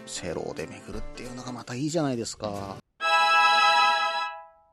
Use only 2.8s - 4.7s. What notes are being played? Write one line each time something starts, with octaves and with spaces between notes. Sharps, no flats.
E5 G#5 B5 E6 G#6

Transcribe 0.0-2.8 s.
セローで巡るっていうのがまたいいじゃないですか。